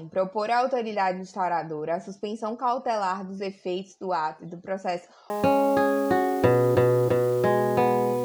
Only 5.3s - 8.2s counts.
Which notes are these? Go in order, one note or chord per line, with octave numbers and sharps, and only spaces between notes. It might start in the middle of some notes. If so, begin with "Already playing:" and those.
Already playing: G#3
C#4
G#4
F#4
B2
B2
B2
G#3
B3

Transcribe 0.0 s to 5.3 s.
Um, propor à autoridade instauradora a suspensão cautelar dos efeitos do ato e do processo